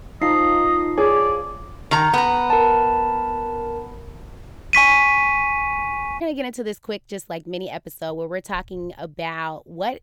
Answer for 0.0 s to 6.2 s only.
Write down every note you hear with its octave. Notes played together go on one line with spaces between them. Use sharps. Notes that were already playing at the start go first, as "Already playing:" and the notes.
F3 D#4 F4 D#5 A#5 C7
G#4 C#5 D5
D#3 A#5
B3 A#5
A#4 A5
G#5 C#6 B6 D#7